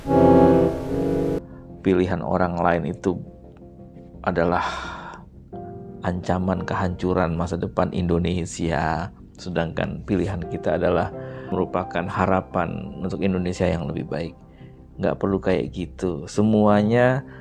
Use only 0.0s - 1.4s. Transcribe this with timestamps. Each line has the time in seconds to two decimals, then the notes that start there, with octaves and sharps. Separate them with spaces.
0.05 F2 C3 E3 C#4
0.81 F#2 C#3 E3